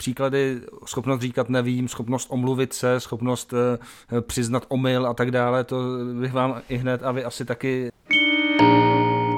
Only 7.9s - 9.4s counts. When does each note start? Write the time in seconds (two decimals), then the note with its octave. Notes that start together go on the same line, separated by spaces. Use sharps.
8.11 D4 D#4 C#7 G7
8.59 A#1 A#5